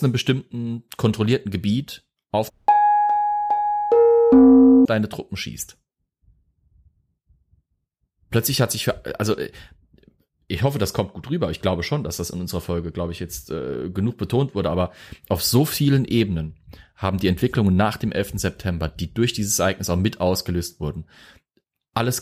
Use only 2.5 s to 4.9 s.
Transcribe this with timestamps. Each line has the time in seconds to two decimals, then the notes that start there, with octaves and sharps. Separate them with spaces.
2.68 G#5
3.09 G#5
3.50 G#5
3.92 A#4
4.32 C4